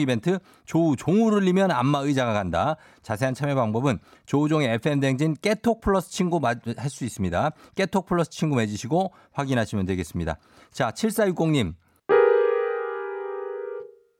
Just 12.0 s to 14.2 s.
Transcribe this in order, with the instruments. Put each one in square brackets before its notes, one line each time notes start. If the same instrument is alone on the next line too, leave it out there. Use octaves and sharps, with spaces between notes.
[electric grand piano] G4 G#4 A#4 B4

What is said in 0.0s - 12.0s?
이벤트 조우 종우를 울리면 안마 의자가 간다. 자세한 참여 방법은 조우종의 FM 댕진 깨톡 플러스 친구 할수 있습니다. 깨톡 플러스 친구 맺으시고 확인하시면 되겠습니다. 자 7460님